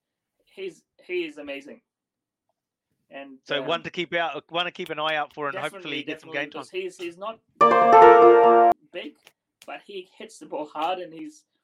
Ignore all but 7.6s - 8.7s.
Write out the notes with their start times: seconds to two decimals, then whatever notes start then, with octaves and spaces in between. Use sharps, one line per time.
7.61 A#3 D5
7.71 C5
7.81 A#3
7.92 A4
8.02 F4 A#4
8.22 F4
8.43 A#3